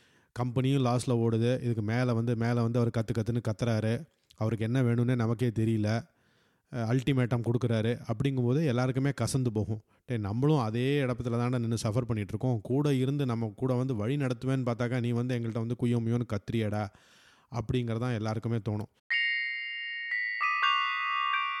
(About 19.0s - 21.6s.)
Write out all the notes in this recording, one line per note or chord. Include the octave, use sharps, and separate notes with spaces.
A#6 C7 C#7 F7
B6
D6 D#6 B6 D#7
C#6 D6 F#6 G6 C7 F7
G6 D7